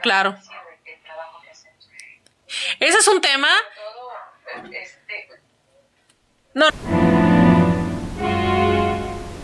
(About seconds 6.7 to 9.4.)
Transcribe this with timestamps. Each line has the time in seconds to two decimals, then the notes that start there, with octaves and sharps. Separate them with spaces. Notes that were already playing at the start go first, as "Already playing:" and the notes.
6.87 F#2 A2 E3 F3 B3 D4
8.18 F#2 G#3 F4 F#4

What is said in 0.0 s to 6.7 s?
claro. El trabajo que hacemos. Ese es un tema. No,